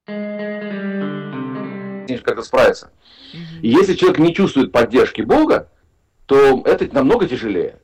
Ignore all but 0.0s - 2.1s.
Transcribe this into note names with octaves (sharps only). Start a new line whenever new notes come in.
G#3
G#3
G#3
G3
D3
C3
G#3
G3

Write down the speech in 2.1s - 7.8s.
ней как-то справиться. И если человек не чувствует поддержки Бога, то это намного тяжелее.